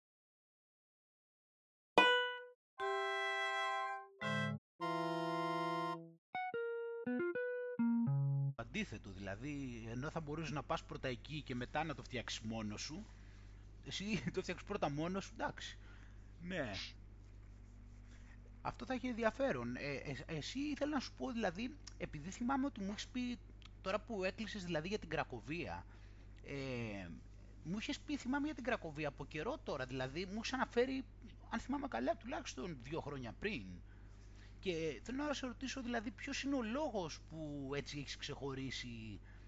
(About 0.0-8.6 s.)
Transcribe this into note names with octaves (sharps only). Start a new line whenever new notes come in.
B4
G4 E5 G5 C6
A2 D3 G#3 C5 E5
E3 F4 A#5 C6
F#5
A#4
B3
F4
B4
A#3
C#3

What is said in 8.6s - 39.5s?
αντίθετο. Δηλαδή, ενώ θα μπορούσες να πας πρώτα εκεί και μετά να το φτιάξεις μόνος σου, εσύ το φτιάξεις πρώτα μόνος σου, εντάξει. Ναι. Αυτό θα έχει ενδιαφέρον. Ε, ε, εσύ ήθελα να σου πω, δηλαδή, επειδή θυμάμαι ότι μου έχεις πει, τώρα που έκλεισες δηλαδή για την Κρακοβία, ε, μου είχες πει, θυμάμαι για την Κρακοβία από καιρό τώρα, δηλαδή μου είχε αναφέρει, αν θυμάμαι καλά, τουλάχιστον δύο χρόνια πριν. Και θέλω να σε ρωτήσω, δηλαδή, ποιος είναι ο λόγος που έτσι έχεις ξεχωρίσει